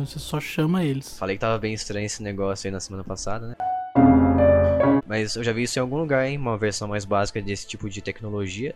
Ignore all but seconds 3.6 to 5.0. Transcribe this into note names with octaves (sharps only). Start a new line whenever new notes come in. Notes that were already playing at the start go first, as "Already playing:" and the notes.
Already playing: F#5
F1 F2 C#3 F5
D5
C#3 C#5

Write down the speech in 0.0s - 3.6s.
Você só chama eles. Falei que tava bem estranho esse negócio aí na semana passada, né?